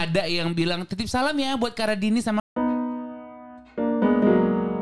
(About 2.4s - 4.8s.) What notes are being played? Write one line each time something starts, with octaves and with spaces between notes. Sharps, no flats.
B3 D#4
A#3 D4
G#3 B3
G#3
F#3 A#3